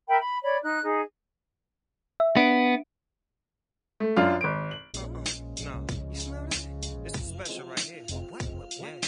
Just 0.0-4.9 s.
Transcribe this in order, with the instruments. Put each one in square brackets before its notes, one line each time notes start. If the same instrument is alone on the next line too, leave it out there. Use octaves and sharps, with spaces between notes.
[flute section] A#4 E5 G5 B5
B5
C#5 D5 B5
D#4 F#6
D#4 G#4
[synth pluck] E5
[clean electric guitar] B3 [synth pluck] D4 D7
[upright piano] A3
F#2 D4 F4
G#1 D7
F#7